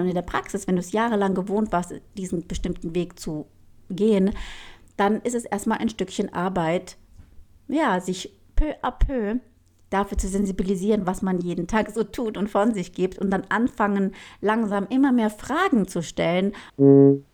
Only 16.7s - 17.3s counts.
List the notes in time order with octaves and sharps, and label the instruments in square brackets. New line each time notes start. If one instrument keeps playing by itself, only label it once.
[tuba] C#3